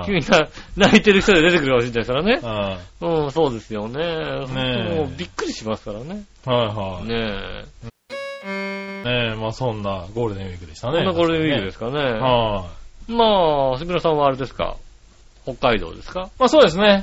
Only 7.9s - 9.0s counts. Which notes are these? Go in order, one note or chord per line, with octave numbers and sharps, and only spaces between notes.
C#5
G3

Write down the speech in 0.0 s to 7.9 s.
い急にな泣いてる人で出てくるかもしれないですからね。はうん、そうですよね。本当えもうびっくりしますからね。いはい。ねえ。